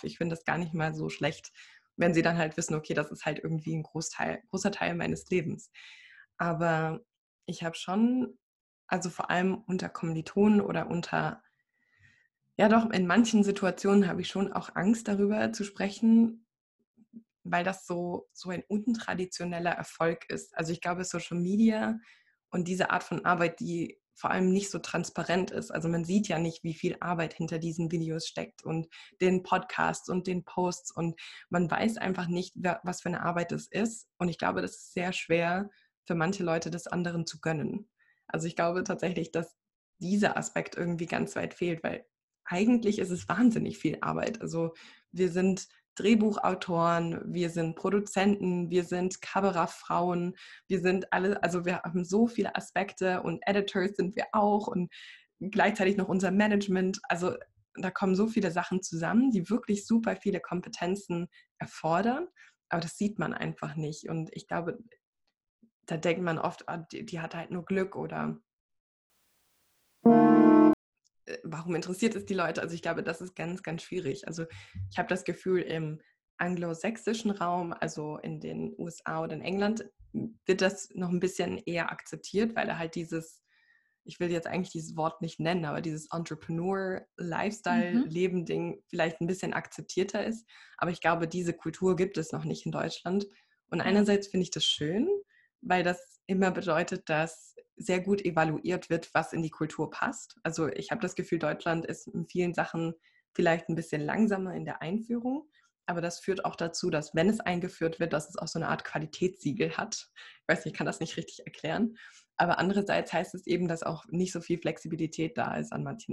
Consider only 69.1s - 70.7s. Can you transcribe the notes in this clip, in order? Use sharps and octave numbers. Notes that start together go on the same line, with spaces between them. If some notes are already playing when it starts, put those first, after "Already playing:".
D#3 A3 A#3 F4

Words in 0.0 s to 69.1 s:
Ich finde das gar nicht mal so schlecht, wenn sie dann halt wissen, okay, das ist halt irgendwie ein Großteil, großer Teil meines Lebens. Aber ich habe schon, also vor allem unter Kommilitonen oder unter ja, doch, in manchen Situationen habe ich schon auch Angst darüber zu sprechen, weil das so, so ein untraditioneller Erfolg ist. Also ich glaube, Social Media und diese Art von Arbeit, die vor allem nicht so transparent ist. Also man sieht ja nicht, wie viel Arbeit hinter diesen Videos steckt und den Podcasts und den Posts und man weiß einfach nicht, was für eine Arbeit es ist. Und ich glaube, das ist sehr schwer für manche Leute, das anderen zu gönnen. Also ich glaube tatsächlich, dass dieser Aspekt irgendwie ganz weit fehlt, weil eigentlich ist es wahnsinnig viel Arbeit. Also wir sind Drehbuchautoren, wir sind Produzenten, wir sind Kamerafrauen, wir sind alle, also wir haben so viele Aspekte und Editors sind wir auch und gleichzeitig noch unser Management. Also da kommen so viele Sachen zusammen, die wirklich super viele Kompetenzen erfordern, aber das sieht man einfach nicht. Und ich glaube, da denkt man oft, oh, die, die hat halt nur Glück oder